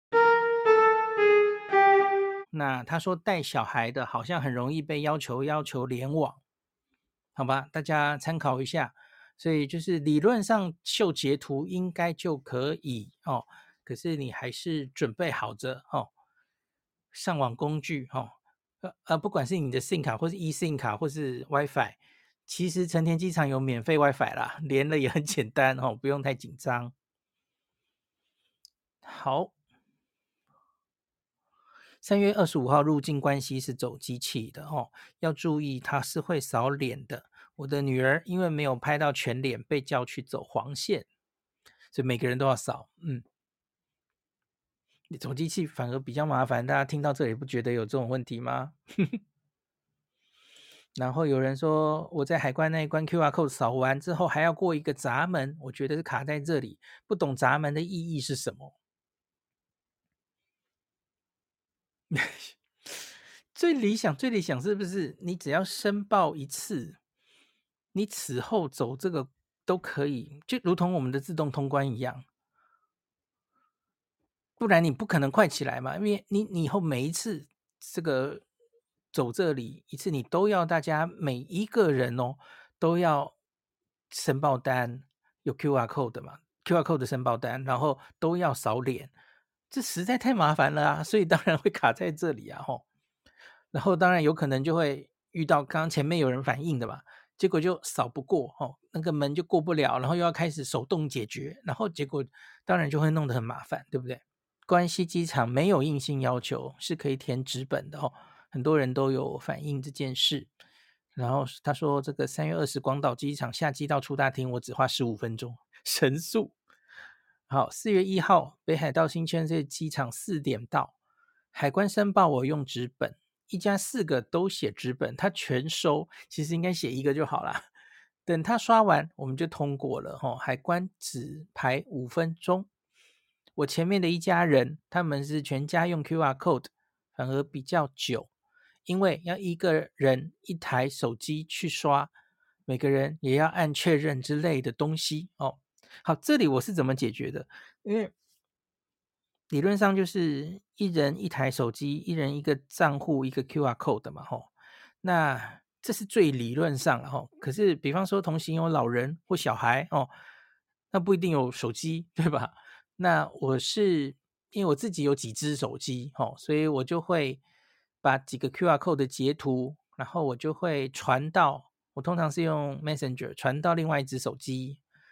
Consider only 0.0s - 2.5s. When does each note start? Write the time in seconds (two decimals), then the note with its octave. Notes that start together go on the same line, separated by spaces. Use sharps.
0.13 A#4
0.66 A4
1.17 G#4
1.71 G4